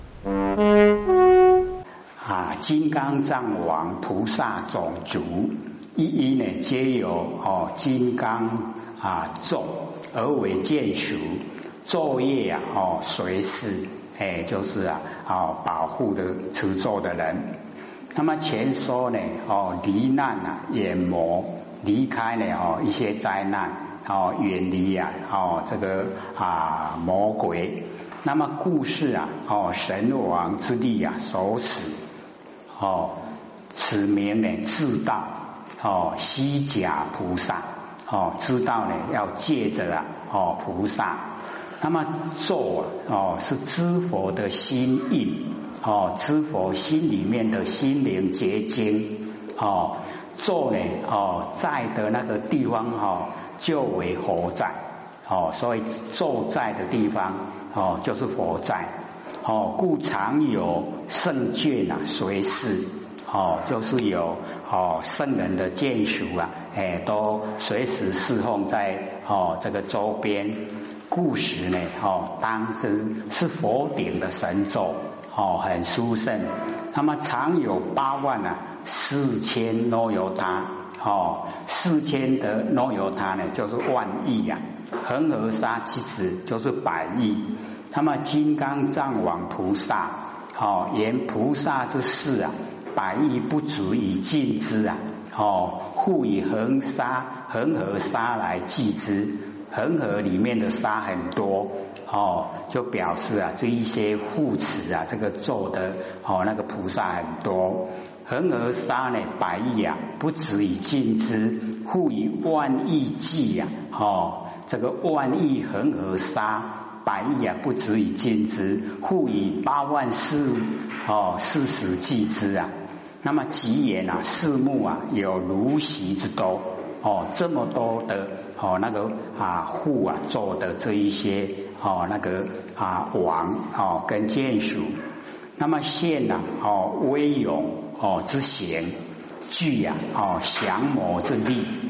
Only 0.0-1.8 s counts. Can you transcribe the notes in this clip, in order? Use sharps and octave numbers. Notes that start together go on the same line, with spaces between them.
G2
G#3
F#4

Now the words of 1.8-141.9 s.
啊，金刚藏王菩萨种族一一呢，皆有哦金刚啊咒而为见属昼夜啊哦随侍哎，就是啊哦保护的持咒的人。那么前说呢哦离难啊眼魔离开了哦一些灾难哦远离啊哦这个啊魔鬼。那么故事啊哦神王之地啊所持。哦，此名呢自道哦，西甲菩萨哦，知道呢要借着啊哦菩萨，那么咒啊哦是知佛的心印哦，知佛心里面的心灵结晶哦，咒呢哦在的那个地方哈就为佛在哦，所以咒在的地方哦就是佛在。哦，故常有圣眷啊，随侍哦，就是有哦圣人的眷属啊，哎，都随时侍奉在哦这个周边。故时呢，哦，当真是佛顶的神咒哦，很殊胜。那么常有八万啊，四千诺由他哦，四千的诺有他呢，就是万亿呀。恒河沙之子就是百亿。那么金刚藏王菩萨，哦，言菩萨之事啊，百亿不足以尽之啊，哦，复以恒沙恒河沙来计之，恒河里面的沙很多，哦，就表示啊，这一些护持啊，这个做的哦，那个菩萨很多。恒河沙呢，百亿啊，不止以尽之，复以万亿计呀，哦，这个万亿恒河沙，百亿啊，不止以尽之，复以八万四哦四十计之啊。那么吉言啊，四目啊，有如席之多哦，这么多的哦，那个啊户啊做的这一些哦，那个啊王哦跟眷属。那么现呐，哦威勇哦之贤，具呀哦降魔之力，